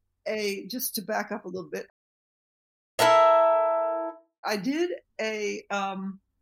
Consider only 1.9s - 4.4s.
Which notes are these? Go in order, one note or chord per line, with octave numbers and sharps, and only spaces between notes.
E4 A4 A#4 E5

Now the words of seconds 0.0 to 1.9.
a just to back up a little bit.